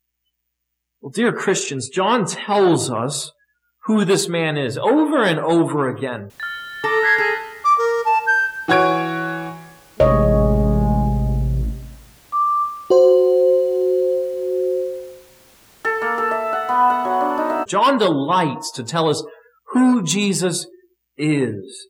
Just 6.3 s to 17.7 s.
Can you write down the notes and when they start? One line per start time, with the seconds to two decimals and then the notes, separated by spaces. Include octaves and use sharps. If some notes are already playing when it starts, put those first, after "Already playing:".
6.40 F6 A6
6.84 A4 A#5 D6
7.03 F#6 G#6 B6 C7
7.18 G#4 A4
7.65 D6
7.78 A#4
8.05 A5
8.27 G6
8.68 E3 F#4 C#5 G#6 D7
10.00 A1 C3 G#3 C#5 D#5
12.32 D6
12.90 F#4 C5
15.85 A4
16.02 A#3
16.18 A4
16.31 E5
16.53 F#5
16.69 B3
16.90 F#5
17.05 F#3
17.21 D4
17.37 D#4
17.50 E5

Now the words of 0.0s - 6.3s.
Well, dear Christians, John tells us who this man is over and over again.